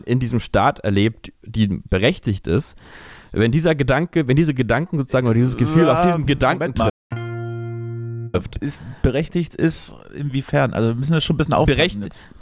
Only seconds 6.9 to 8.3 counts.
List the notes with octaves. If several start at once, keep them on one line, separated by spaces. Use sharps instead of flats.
A#2 F4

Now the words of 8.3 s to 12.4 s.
trifft, Ist berechtigt ist inwiefern? Also wir müssen das schon ein bisschen aufpassen Berecht-